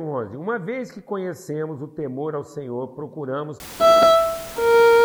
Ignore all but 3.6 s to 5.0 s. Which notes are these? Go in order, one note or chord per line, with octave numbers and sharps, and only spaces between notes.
E5
A#4